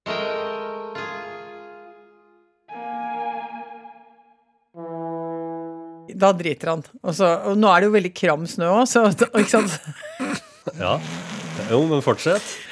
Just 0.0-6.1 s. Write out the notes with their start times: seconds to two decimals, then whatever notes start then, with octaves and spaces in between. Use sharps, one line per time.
0.06 G#3 A3 A#4 D#5 G5
0.95 F4 G#4
2.69 A#3 G#5
4.77 E3